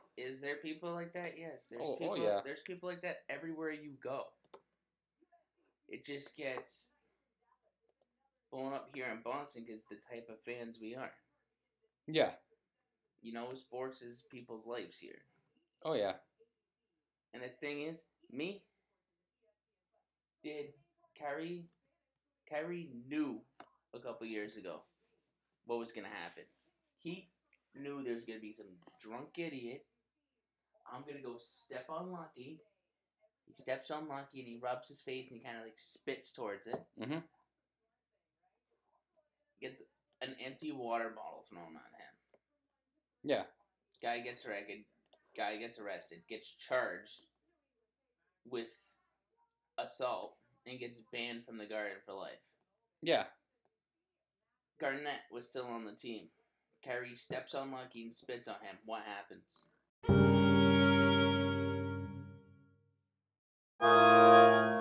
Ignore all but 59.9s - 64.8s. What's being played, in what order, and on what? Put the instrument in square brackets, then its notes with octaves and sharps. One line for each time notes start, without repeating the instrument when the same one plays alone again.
[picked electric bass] G2 C#3 G3 [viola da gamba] C#4 A#4
[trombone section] A2 A#4 [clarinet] A3 [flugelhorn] F4 [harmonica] G#5 D#6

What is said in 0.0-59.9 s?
is there people like that? Yes. There's Oh- oh, yeah. There's people like that everywhere you go. It just gets blown up here in Boston because the type of fans we are. Yeah. You know, sports is people's lives here. Oh yeah. And the thing is, me, did Kyrie, Kyrie knew a couple years ago what was gonna happen. He knew there's gonna be some drunk idiot. I'm gonna go step on Lucky. He steps on Lucky and he rubs his face and he kind of like spits towards it. Mhm. Gets an empty water bottle thrown on him. Yeah. Guy gets arrested. Guy gets arrested. Gets charged with assault and gets banned from the Garden for life. Yeah. Garnett was still on the team. Kyrie steps on Lucky and spits on him. What happens?